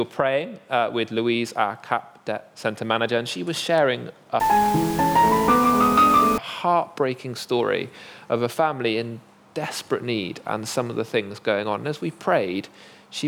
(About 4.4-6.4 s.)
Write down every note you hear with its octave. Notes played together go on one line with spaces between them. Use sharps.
A5
G#3 G#5
E3
C#4 A5
A#5
A3
B5
B3 D6
D6
G#3
D#6
D4 D#6
D6
A3